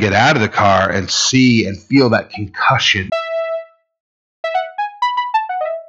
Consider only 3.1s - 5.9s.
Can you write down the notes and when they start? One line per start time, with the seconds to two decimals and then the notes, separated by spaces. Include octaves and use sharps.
3.12 E5
4.44 E5
4.54 F#5
4.78 G#5
5.02 B5
5.17 B5
5.34 A5
5.49 F#5
5.61 D#5
5.65 E5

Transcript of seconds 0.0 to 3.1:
get out of the car and see and feel that concussion